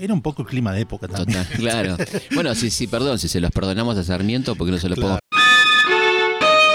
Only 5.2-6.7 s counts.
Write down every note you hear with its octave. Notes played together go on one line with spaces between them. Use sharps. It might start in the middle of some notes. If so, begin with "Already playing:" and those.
D#6 A6
F#4 A4
D#5